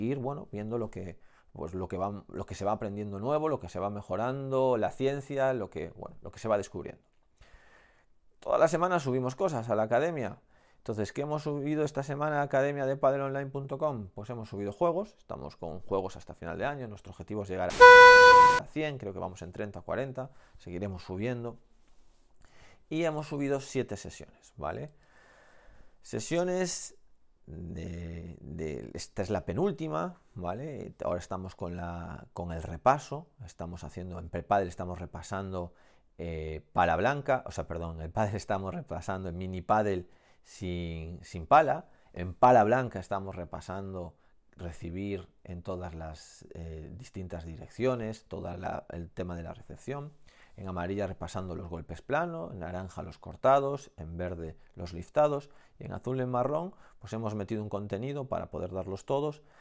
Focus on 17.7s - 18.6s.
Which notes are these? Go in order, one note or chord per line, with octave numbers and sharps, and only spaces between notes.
B4